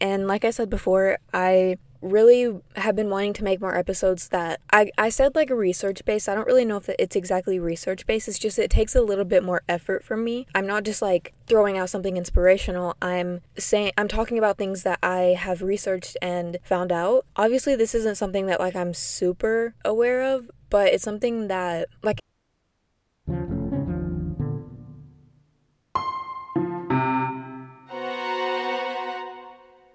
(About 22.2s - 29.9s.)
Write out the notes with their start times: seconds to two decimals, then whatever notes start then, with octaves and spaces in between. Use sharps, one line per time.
23.27 D#2 C#3 F3
23.48 F1 F3 A3 C#4
23.72 G#2 C#3 C4 C#4
23.85 G1 D#2 F3 D4
24.39 A#2 D3 B3
25.95 C6
26.56 F3
26.90 C3
27.90 B3 F#4 C5 F#5 A#5